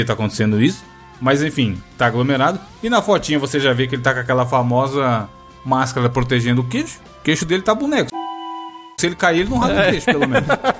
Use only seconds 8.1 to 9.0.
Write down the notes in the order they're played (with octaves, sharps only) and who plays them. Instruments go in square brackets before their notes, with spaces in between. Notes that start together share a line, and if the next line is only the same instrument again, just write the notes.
[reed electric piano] E4 F#5 G5 [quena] B5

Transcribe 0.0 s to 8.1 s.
estar acontecendo isso. Mas enfim, tá aglomerado. E na fotinha você já vê que ele tá com aquela famosa máscara protegendo o queixo. O queixo dele tá boneco.